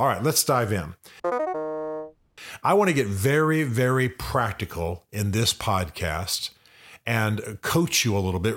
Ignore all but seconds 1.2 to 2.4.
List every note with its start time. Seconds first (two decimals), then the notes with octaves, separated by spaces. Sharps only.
1.24 F3
1.31 B3
1.39 D#4
1.46 F#4
1.54 D#3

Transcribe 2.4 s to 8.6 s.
I want to get very, very practical in this podcast and coach you a little bit.